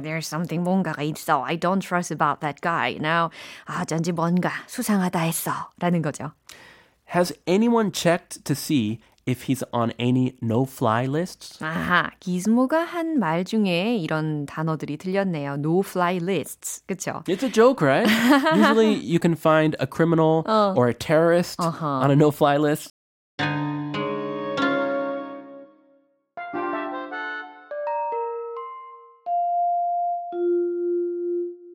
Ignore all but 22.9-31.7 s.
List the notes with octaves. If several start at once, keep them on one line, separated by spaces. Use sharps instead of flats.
D3 D#4 G#5
G#3 D#4 C#5
C#4 F4
F5
D4 F4 G4 G5
E5 A5
C5
A4 F#5
D5
A#5
A#4
C6
F5
F4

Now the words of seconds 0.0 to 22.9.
there's something 뭔가가 있어. I don't trust about that guy. Now, 아, 어쩐지 뭔가 수상하다 했어. 라는 거죠. Has anyone checked to see if he's on any no-fly lists. 아하, 기즈모가 한말 중에 이런 단어들이 들렸네요. No fly lists. 그쵸? It's a joke, right? Usually you can find a criminal or a terrorist on a no-fly list.